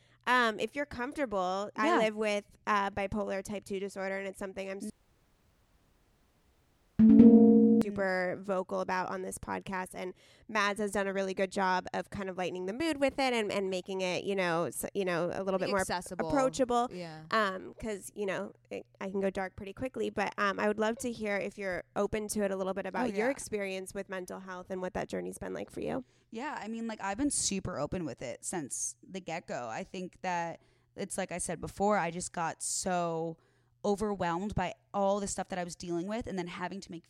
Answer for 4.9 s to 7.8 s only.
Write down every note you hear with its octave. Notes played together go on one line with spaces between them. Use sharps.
A3
C#4
A#3